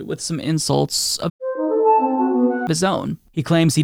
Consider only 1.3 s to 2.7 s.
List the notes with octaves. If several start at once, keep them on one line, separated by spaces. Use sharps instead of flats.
C5
D#4
A4
A5
C4
F#4
B3
F#5